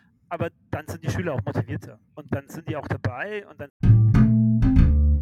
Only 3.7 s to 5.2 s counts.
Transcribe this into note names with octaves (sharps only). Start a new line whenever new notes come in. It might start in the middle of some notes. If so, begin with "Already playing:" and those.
A2 G3
A#2 A3
C4
D2 D3